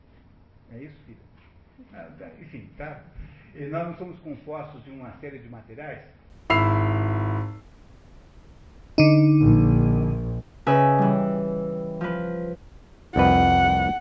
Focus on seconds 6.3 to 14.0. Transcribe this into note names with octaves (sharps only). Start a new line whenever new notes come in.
G#1 E4 B5 E6 C7 F7
D3 D#4
A#1
C#3 D#4 B4 E5 G#5
E3 G3
F3 B4
C2 F2 B4 F#5